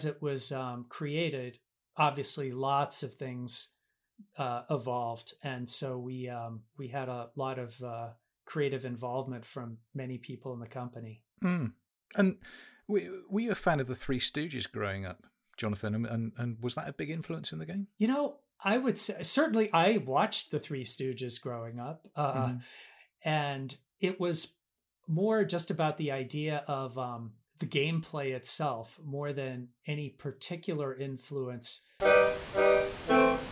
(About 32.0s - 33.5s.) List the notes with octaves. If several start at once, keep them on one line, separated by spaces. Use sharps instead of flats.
G3 D#4 G4 B4
G3 D#4 G4 B4
E3 A3 C4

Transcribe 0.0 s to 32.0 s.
it was um, created, obviously lots of things uh, evolved, and so we um, we had a lot of uh, creative involvement from many people in the company. Mm. And were, were you a fan of the Three Stooges growing up, Jonathan? And, and, was that a big influence in the game? You know, I would say certainly I watched the Three Stooges growing up, uh, Mhm. and it was more just about the idea of um, the gameplay itself more than any particular influence.